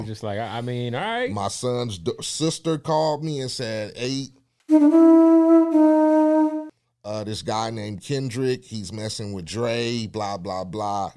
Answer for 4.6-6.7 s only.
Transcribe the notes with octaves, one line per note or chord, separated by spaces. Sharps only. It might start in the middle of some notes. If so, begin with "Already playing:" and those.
D#4
D4
E4
D#4